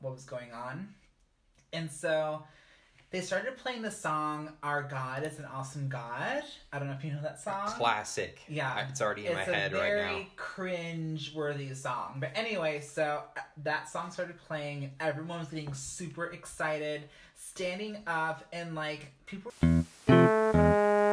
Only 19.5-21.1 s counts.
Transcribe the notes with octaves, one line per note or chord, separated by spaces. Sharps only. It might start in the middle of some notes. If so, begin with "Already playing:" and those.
E2
C3 F3 A3
E2 G#3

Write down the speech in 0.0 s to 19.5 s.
what was going on. And so they started playing the song "Our God is an Awesome God." I don't know if you know that song. Classic. Yeah. It's already in my head a very right now. cringe-worthy song. But anyway, so uh, that song started playing. Everyone was getting super excited, standing up, and like people